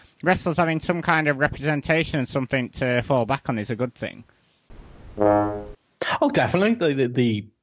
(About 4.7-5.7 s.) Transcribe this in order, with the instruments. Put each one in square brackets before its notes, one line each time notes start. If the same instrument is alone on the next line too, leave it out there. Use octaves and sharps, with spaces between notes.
[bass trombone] G#2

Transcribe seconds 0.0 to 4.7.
wrestlers having some kind of representation and something to fall back on is a good thing.